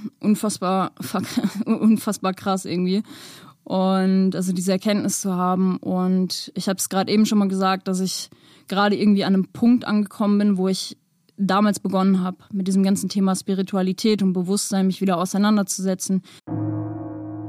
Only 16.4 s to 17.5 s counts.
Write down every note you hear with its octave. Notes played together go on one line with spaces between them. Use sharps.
A1 D#2